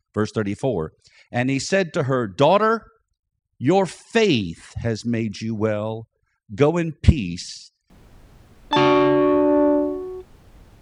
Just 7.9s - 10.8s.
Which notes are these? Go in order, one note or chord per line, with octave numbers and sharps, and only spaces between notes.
D4 F#4 A5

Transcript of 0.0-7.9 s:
Verse 34 And he said to her, Daughter, your faith has made you well. Go in peace